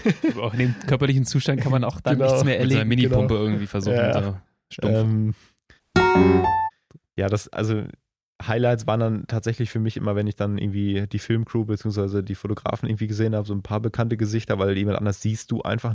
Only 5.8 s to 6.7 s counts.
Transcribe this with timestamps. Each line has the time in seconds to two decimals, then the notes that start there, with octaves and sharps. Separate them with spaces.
5.96 F#4 A#5 F6
6.15 F#2 G3
6.44 A5